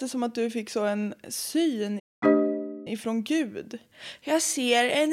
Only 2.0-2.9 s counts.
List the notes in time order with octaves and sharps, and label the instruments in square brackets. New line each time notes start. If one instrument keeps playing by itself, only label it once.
[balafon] A3 D4 G4 C5 D#5